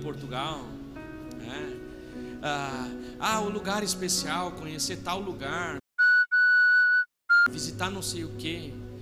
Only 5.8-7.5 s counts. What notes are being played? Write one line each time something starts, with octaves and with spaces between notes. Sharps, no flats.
F#6
F#6
F6